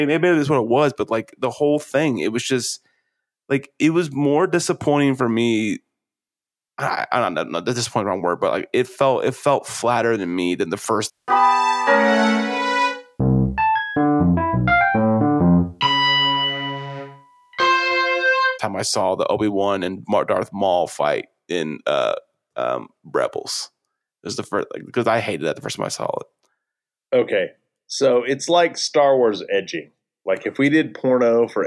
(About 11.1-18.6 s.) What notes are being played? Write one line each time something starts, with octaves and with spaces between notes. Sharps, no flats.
B3 G4 A5 B5
A3 C#4 A#4 F#5 G#5
B4
C2
A5
G#6
D3
F2
E4
B1
F5
G5
A2
D3
F2
C#3 B5
F4 C5